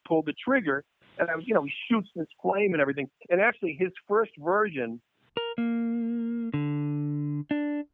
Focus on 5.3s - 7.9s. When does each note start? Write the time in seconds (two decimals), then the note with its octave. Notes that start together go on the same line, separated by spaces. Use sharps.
5.37 A#4
5.58 A#3
6.54 D3
7.51 D4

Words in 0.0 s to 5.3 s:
Pull the trigger, and I was, you know, he shoots this flame and everything. And actually, his first version